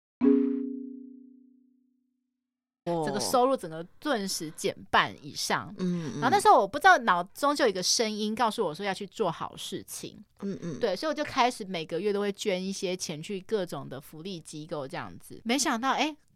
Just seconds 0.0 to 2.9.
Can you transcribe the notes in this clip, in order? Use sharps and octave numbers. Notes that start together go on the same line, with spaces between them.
B3 C#4 G#4